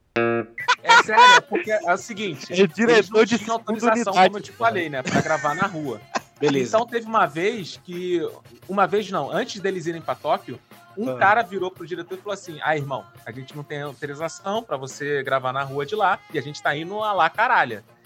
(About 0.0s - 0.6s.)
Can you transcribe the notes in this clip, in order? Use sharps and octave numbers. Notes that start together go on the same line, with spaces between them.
A#2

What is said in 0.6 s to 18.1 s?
É sério, é porque é o seguinte. É diretor de autorização, unidade. como eu te falei, né? Pra gravar na rua. Beleza. Então teve uma vez que. Uma vez não, antes deles irem pra Tóquio, um Ah. cara virou pro diretor e falou assim: Ah, irmão, a gente não tem autorização pra você gravar na rua de lá e a gente tá indo a lá caralha.